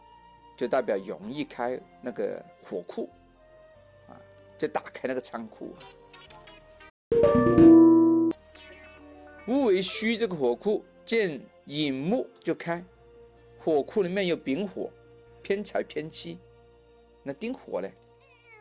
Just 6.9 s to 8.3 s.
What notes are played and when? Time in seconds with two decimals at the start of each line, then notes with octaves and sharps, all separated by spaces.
7.12 A#4
7.23 D5
7.35 B3
7.46 F4
7.58 E4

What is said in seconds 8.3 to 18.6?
戊为戌，这个火库见寅木就开，火库里面有丙火，偏财偏妻。那丁火呢？